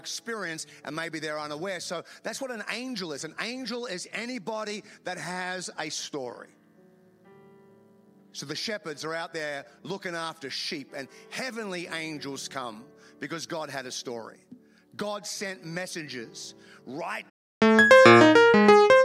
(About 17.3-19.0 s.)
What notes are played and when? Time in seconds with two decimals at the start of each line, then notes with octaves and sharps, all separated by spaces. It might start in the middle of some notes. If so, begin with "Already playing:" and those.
17.62 A3
17.79 G#6
17.91 C5
18.05 A#2
18.21 D#4
18.35 A#4
18.54 G#3
18.68 G#4
18.90 C5